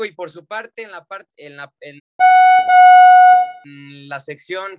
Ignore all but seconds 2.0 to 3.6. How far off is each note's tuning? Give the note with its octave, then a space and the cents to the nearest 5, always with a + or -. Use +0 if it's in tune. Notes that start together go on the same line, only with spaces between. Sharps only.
F#5 +0
F#5 -20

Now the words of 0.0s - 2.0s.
y por su parte en